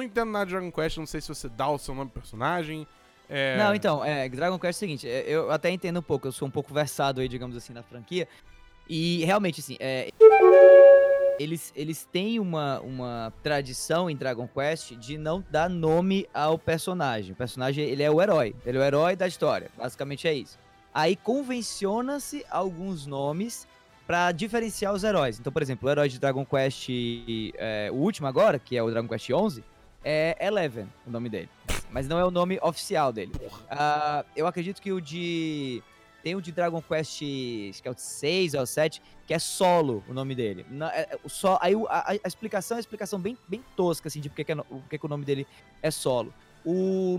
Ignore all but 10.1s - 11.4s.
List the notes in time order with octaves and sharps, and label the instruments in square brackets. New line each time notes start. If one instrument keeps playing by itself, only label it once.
[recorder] A4
G5
F#4
C#5